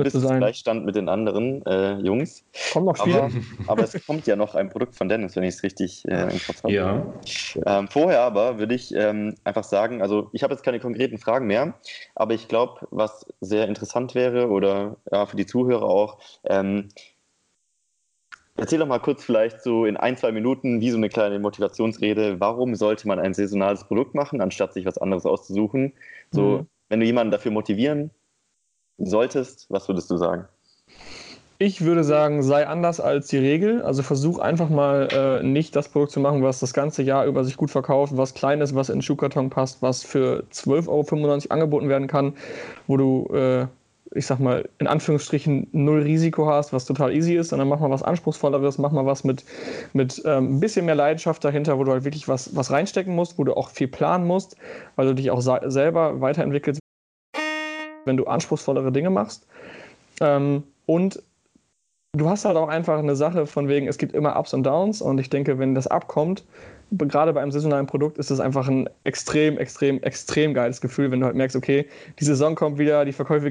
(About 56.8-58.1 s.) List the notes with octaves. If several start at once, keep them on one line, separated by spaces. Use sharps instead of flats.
D#4